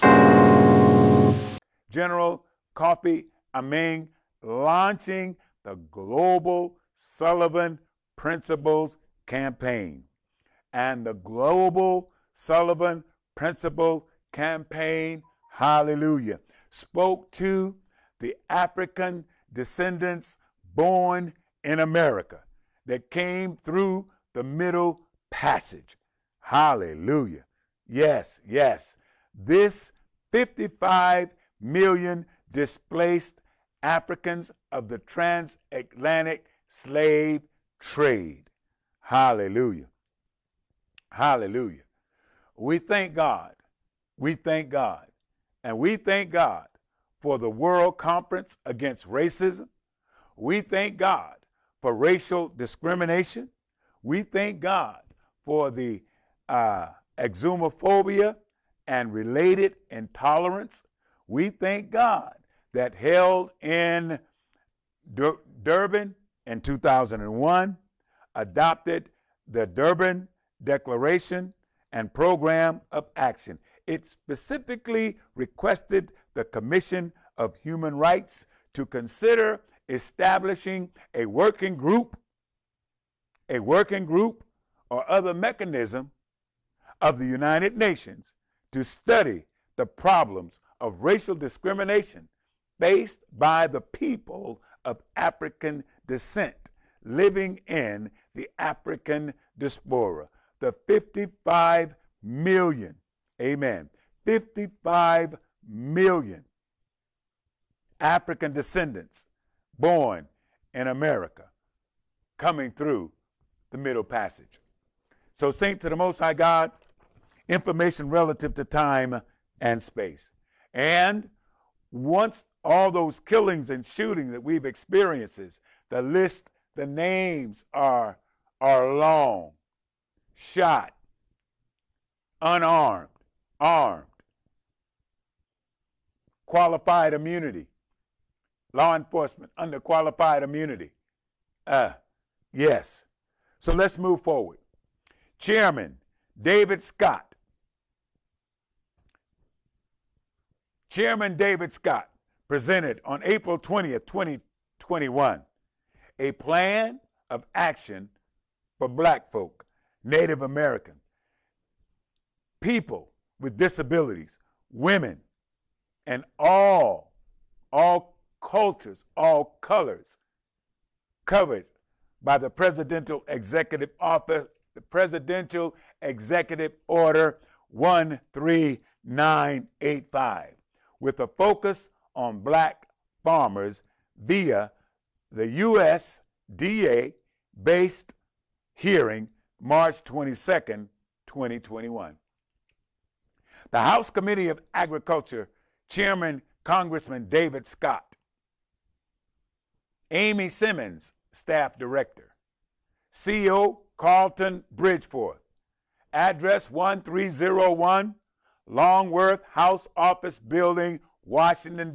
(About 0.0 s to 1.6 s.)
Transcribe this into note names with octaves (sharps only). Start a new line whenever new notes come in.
G2 A#2 C#3 G#3 F#4 C5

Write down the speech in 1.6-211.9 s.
General Kofi Annan, launching the Global Sullivan Principles Campaign. And the Global Sullivan Principle Campaign, hallelujah, spoke to the African descendants born in America that came through the Middle Passage. Hallelujah. Yes, yes. This 55 million displaced Africans of the transatlantic slave trade. Hallelujah. Hallelujah. We thank God. We thank God. And we thank God for the World Conference Against Racism. We thank God for racial discrimination. We thank God for the uh, and related intolerance. We thank God that held in Dur- Durban in 2001 adopted the Durban Declaration and Program of Action. It specifically requested the Commission of Human Rights to consider establishing a working group, a working group or other mechanism of the United Nations to study the problems of racial discrimination faced by the people of African descent living in the African diaspora. The 55 million, amen, 55 million African descendants born in America coming through the Middle Passage. So, Saint to the Most High God, information relative to time and space. And once all those killings and shootings that we've experienced, the list, the names are, are long. Shot, unarmed, armed, qualified immunity, law enforcement under qualified immunity. Uh, yes. So let's move forward. Chairman David Scott. Chairman David Scott presented on April 20th, 2021, a plan of action for black folk, Native American, people with disabilities, women, and all, all cultures, all colors covered by the Presidential Executive Office, the Presidential Executive Order 13985, with a focus on black farmers via the USDA based hearing March 22nd, 2021. The House Committee of Agriculture Chairman Congressman David Scott, Amy Simmons, Staff Director, CEO Carlton Bridgeforth, address 1301 Longworth House Office Building, Washington,